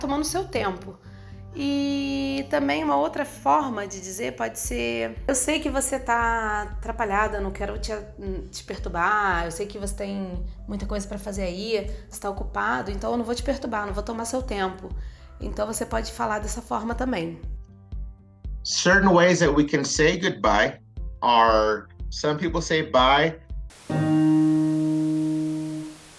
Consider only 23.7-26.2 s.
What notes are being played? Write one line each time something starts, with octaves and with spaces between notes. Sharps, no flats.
D#3 D#4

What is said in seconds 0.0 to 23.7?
tomando seu tempo. E também uma outra forma de dizer pode ser: eu sei que você tá atrapalhada, não quero te, te perturbar, eu sei que você tem muita coisa para fazer aí, você tá ocupado, então eu não vou te perturbar, não vou tomar seu tempo. Então você pode falar dessa forma também. Certain ways that we can say goodbye are some people say bye,